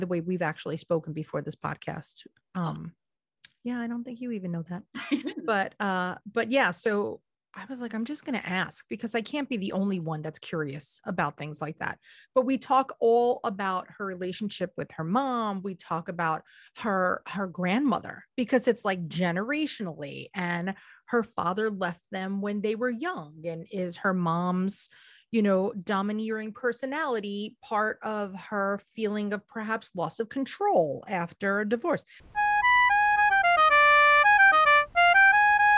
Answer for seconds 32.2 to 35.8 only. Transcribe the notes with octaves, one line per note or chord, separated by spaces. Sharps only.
G#5
B5
G#5
G#5
G5
F5
D#5
D5
G#5
G5
D#5
D5
F5
G5
G#5
G#5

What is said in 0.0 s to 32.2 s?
the way, we've actually spoken before this podcast. Um, yeah, I don't think you even know that, but uh, but yeah, so I was like, I'm just gonna ask because I can't be the only one that's curious about things like that. But we talk all about her relationship with her mom. We talk about her her grandmother because it's like generationally, and her father left them when they were young, and is her mom's you know, domineering personality, part of her feeling of perhaps loss of control after a divorce.